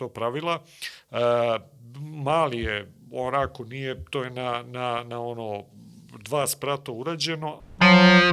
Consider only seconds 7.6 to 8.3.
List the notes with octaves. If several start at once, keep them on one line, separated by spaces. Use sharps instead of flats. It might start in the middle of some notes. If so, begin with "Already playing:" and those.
F3 F#3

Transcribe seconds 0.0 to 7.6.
to pravila a, mali je onako nije to je na, na, na ono dva sprata urađeno,